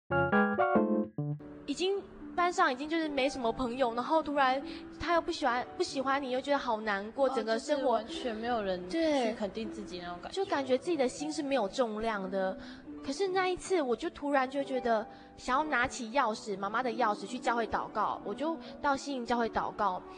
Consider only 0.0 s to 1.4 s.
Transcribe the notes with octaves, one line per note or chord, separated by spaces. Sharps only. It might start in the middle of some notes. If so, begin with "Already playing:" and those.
F2 C#3 F4 C#5 G#5 F6
G#3 B4 G5 D6 F6 G#6
F#4 D5 F5 F#5 C#6 F6
G#3 A3 D#4 F4 C5
D3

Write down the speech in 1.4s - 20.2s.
已经。班上已经就是没什么朋友，然后突然他又不喜欢不喜欢你，又觉得好难过，整个生活完全没有人去肯定自己那种感觉，就感觉自己的心是没有重量的。可是那一次，我就突然就觉得想要拿起钥匙，妈妈的钥匙去教会祷告，我就到新营教会祷告。